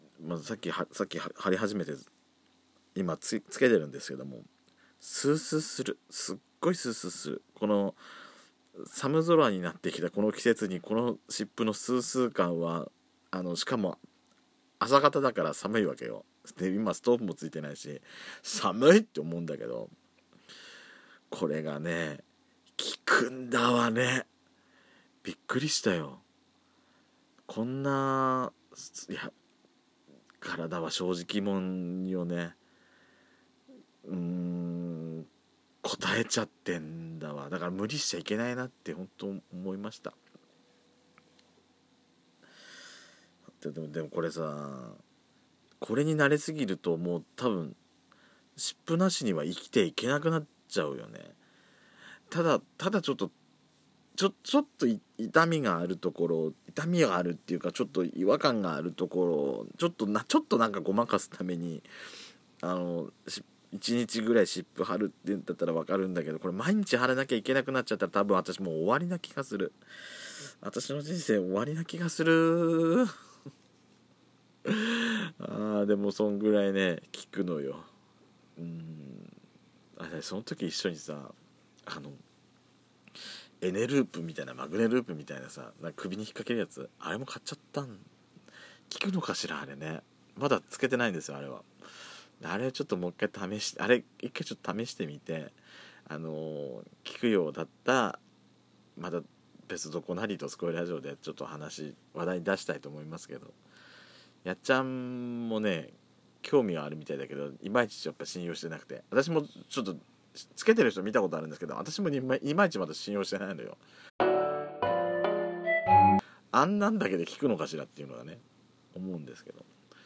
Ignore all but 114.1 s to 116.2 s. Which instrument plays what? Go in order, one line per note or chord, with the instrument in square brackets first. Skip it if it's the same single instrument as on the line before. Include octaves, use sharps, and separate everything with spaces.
[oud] D3 [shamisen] E3 F#3 D4
[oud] F3 C4 F4 [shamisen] B4 [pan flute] D5
[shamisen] G#3
[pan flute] E5
[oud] G2 F#3 [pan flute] G#5